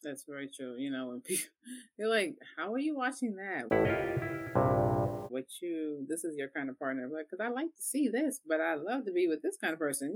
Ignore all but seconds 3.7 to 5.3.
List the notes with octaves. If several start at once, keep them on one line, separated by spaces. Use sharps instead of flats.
A1 A2 E4 F#5
F4 G4 A#4 C#5 D#5
E4
A#1 G2 C3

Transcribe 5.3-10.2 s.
What you, this is your kind of partner. Like, cause I like to see this, but I love to be with this kind of person.